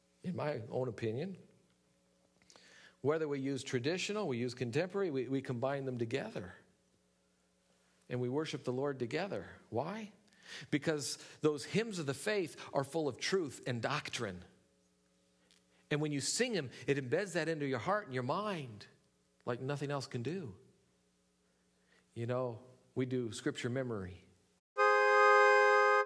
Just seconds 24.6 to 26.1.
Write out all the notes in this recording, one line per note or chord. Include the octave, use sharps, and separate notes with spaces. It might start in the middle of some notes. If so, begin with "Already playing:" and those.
G#4 C5 D#6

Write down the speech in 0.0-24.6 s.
in my own opinion. Whether we use traditional, we use contemporary, we, we combine them together. And we worship the Lord together. Why? Because those hymns of the faith are full of truth and doctrine. And when you sing them, it embeds that into your heart and your mind like nothing else can do. You know, we do scripture memory